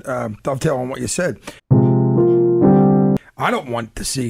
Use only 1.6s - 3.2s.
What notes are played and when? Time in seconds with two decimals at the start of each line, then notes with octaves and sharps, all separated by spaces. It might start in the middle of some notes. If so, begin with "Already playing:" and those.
1.71 C3 F3 G#3
2.16 F3 A#3 F4
2.61 D3 G3 C4 G4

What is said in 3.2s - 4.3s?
I don't want to see